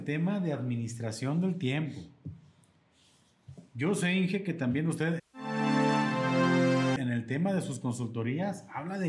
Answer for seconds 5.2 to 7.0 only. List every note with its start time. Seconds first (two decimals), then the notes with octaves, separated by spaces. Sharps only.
5.33 D3 A3 C4 A5
5.98 C3 F3 C4 C5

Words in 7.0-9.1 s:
en el tema de sus consultorías habla de